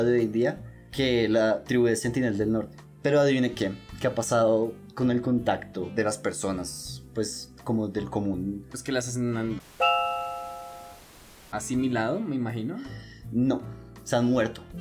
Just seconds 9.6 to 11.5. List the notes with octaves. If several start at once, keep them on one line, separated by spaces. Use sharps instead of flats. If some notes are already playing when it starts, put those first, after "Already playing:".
C5 F5 G#5 E6 E7 F7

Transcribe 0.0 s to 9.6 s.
de hoy en día que la tribu de Sentinel del Norte. Pero adivine qué, qué ha pasado con el contacto de las personas, pues como del común. Pues que las han